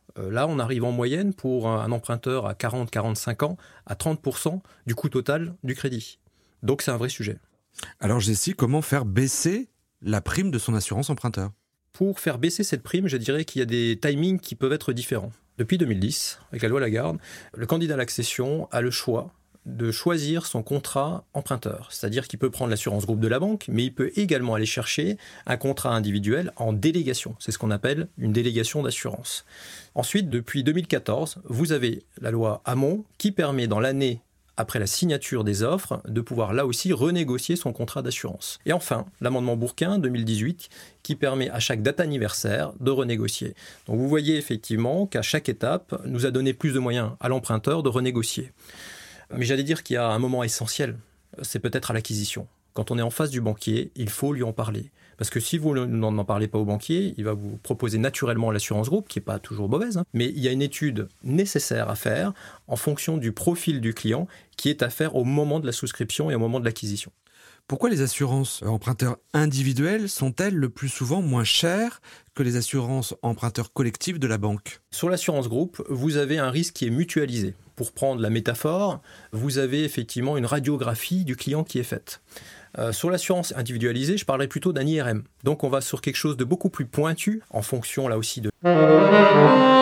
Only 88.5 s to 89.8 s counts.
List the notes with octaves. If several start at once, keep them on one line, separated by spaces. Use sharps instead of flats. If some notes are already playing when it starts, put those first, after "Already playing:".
F3
D#3
D#3
G3
G#3
G3
D3
C4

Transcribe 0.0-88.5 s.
euh, Là, on arrive en moyenne pour un emprunteur à 40-45 ans à 30% du coût total du crédit. Donc c'est un vrai sujet. Alors Jessie, comment faire baisser la prime de son assurance emprunteur Pour faire baisser cette prime, je dirais qu'il y a des timings qui peuvent être différents. Depuis 2010, avec la loi Lagarde, le candidat à l'accession a le choix de choisir son contrat emprunteur. C'est-à-dire qu'il peut prendre l'assurance groupe de la banque, mais il peut également aller chercher un contrat individuel en délégation. C'est ce qu'on appelle une délégation d'assurance. Ensuite, depuis 2014, vous avez la loi Hamon qui permet dans l'année après la signature des offres, de pouvoir là aussi renégocier son contrat d'assurance. Et enfin, l'amendement Bourquin 2018 qui permet à chaque date anniversaire de renégocier. Donc vous voyez effectivement qu'à chaque étape, nous a donné plus de moyens à l'emprunteur de renégocier. Mais j'allais dire qu'il y a un moment essentiel, c'est peut-être à l'acquisition. Quand on est en face du banquier, il faut lui en parler. Parce que si vous n'en parlez pas au banquier, il va vous proposer naturellement l'assurance groupe, qui n'est pas toujours mauvaise, hein. mais il y a une étude nécessaire à faire en fonction du profil du client qui est à faire au moment de la souscription et au moment de l'acquisition. Pourquoi les assurances emprunteurs individuels sont-elles le plus souvent moins chères que les assurances emprunteurs collectives de la banque? Sur l'assurance groupe, vous avez un risque qui est mutualisé. Pour prendre la métaphore, vous avez effectivement une radiographie du client qui est faite. Euh, sur l'assurance individualisée, je parlerai plutôt d'un IRM. Donc on va sur quelque chose de beaucoup plus pointu, en fonction là aussi de